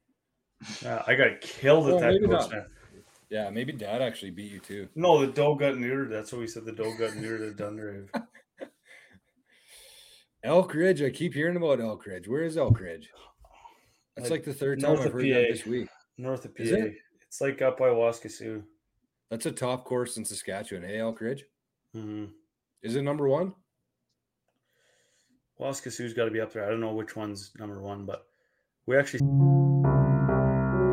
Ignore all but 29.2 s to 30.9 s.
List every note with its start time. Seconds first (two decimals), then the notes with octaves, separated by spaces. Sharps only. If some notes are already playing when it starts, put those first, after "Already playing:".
Already playing: C#3
29.40 F3
29.84 C2
30.28 C2
30.73 F#3